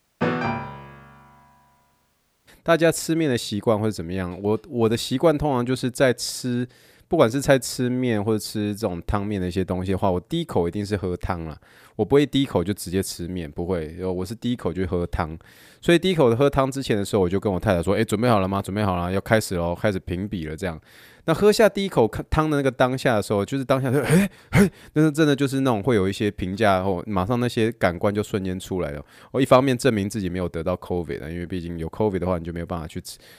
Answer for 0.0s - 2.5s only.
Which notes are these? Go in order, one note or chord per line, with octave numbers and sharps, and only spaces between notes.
B2 D3 E3 B3 D4 F#4
C#2 A#2 G5